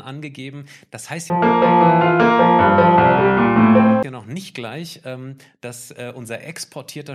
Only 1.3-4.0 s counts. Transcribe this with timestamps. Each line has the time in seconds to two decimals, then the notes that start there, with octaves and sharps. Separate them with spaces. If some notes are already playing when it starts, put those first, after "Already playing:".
Already playing: F3
1.42 A#3
1.62 F3
1.81 E3
2.01 F4
2.20 A#3
2.39 F3
2.59 G2
2.78 F3
2.98 C2
3.17 G3
3.37 A#2
3.56 A2
3.75 C4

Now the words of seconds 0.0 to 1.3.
angegeben. Das heißt